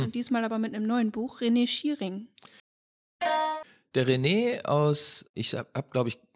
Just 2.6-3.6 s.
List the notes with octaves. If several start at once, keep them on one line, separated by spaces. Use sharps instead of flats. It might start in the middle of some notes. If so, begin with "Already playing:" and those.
F4
D#4